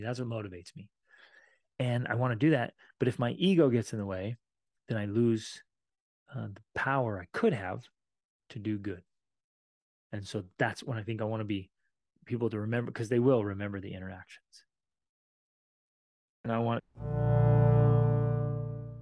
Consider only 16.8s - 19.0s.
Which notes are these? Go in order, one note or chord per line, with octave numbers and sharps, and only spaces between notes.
A#1 D3